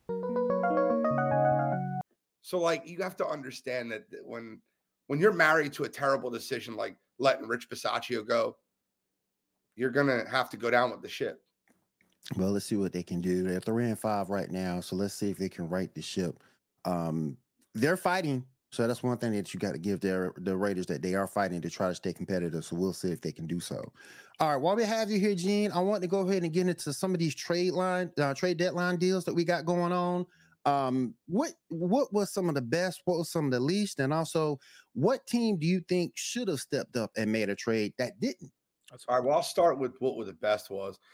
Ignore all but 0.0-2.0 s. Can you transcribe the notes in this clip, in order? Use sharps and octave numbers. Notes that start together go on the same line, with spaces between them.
F#3 A#4
B4
A#3
B4
F#3 C#5
F5
D#4
C#5
A#3 C#5
D#5
C#3
F#5
C#3 G#5
F#5
C#3
F5
F#3 F#5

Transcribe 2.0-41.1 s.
So, like, you have to understand that when when you're married to a terrible decision like letting Rich Bisaccia go, you're gonna have to go down with the ship. Well, let's see what they can do. They're three and five right now, so let's see if they can right the ship. Um, they're fighting, so that's one thing that you got to give their the Raiders that they are fighting to try to stay competitive. So we'll see if they can do so. All right, while we have you here, Gene, I want to go ahead and get into some of these trade line uh, trade deadline deals that we got going on. Um, what what was some of the best? What was some of the least? And also, what team do you think should have stepped up and made a trade that didn't? All right. Well, I'll start with what were the best was.